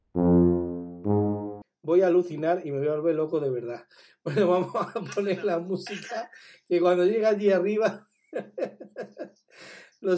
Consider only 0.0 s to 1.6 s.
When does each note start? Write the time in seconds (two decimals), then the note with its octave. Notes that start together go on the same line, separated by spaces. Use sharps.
0.15 F2
1.05 G#2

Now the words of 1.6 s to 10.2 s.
voy a alucinar y me voy a volver loco de verdad. Bueno, vamos a poner la música que cuando llega allí arriba, lo